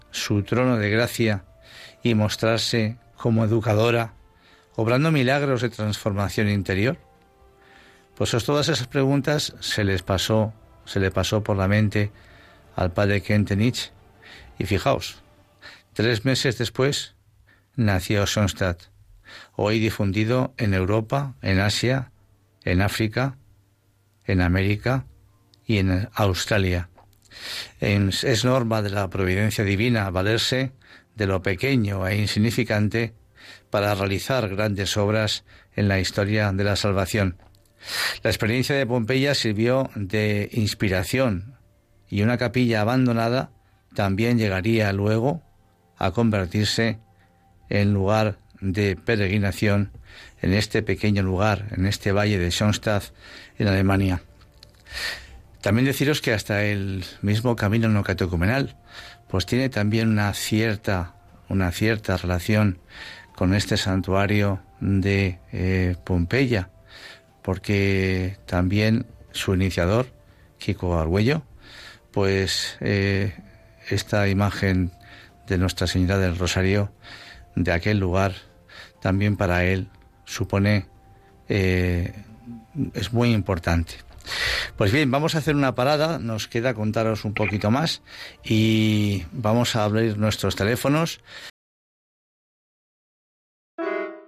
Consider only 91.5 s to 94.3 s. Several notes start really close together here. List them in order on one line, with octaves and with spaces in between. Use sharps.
E4 F#4 G3 G#3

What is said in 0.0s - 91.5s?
su trono de gracia y mostrarse como educadora, obrando milagros de transformación interior? Pues todas esas preguntas se les pasó, se le pasó por la mente al padre Kentenich. Y fijaos, tres meses después nació Sonstadt, hoy difundido en Europa, en Asia, en África, en América y en Australia. Es norma de la providencia divina valerse de lo pequeño e insignificante para realizar grandes obras en la historia de la salvación. La experiencia de Pompeya sirvió de inspiración y una capilla abandonada también llegaría luego a convertirse en lugar de peregrinación en este pequeño lugar, en este valle de Schoenstatt, en Alemania. También deciros que hasta el mismo camino no catecumenal, pues tiene también una cierta, una cierta relación con este santuario de eh, Pompeya, porque también su iniciador, Kiko Arguello, pues eh, esta imagen de Nuestra Señora del Rosario de aquel lugar también para él supone eh, es muy importante. Pues bien, vamos a hacer una parada, nos queda contaros un poquito más y vamos a abrir nuestros teléfonos.